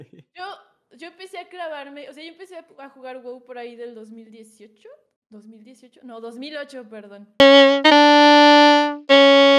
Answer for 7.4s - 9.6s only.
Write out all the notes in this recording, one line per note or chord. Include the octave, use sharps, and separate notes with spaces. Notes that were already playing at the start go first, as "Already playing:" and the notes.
Already playing: C#4
D#4
D4
C#4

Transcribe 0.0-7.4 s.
Yo, yo empecé a clavarme, o sea, yo empecé a, jugar WoW por ahí del 2018. 2018, no, 2008, perdón.